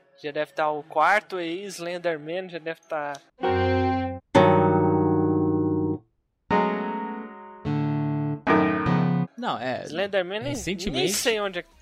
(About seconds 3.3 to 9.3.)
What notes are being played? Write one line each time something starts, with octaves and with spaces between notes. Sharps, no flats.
F#2 C4 F#4 A#4 G5
G2 D#3 F#3
F#3 G#3 A3 B3 C#4
A2 D3 A3
F#2 A2 D#3 E5
C#3 F3 B3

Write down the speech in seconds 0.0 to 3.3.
já deve estar o quarto aí, Slenderman já deve estar.